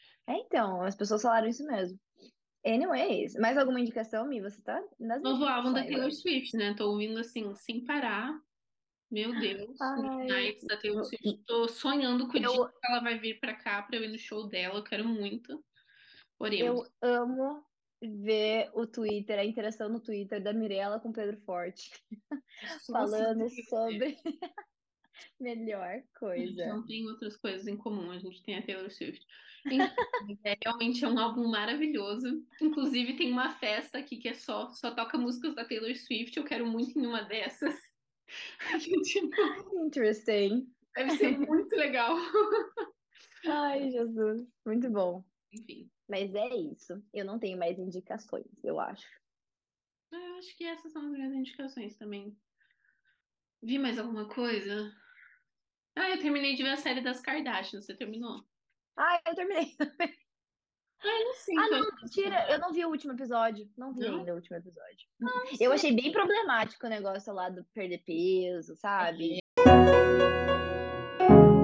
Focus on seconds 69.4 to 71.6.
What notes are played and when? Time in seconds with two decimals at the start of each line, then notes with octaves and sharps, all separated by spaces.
69.57 B4
69.65 E2 B2 B3 F#4 C#5
69.87 C#5
69.92 B4
70.20 C#5
70.48 C#5
71.20 F#4
71.28 E2 C#3 G#3 G#4